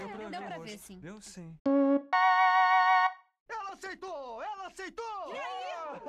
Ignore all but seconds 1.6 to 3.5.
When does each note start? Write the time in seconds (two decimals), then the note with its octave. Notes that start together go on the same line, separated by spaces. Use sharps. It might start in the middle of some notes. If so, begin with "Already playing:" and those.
1.66 C#4
2.13 F#5 A#5 C#6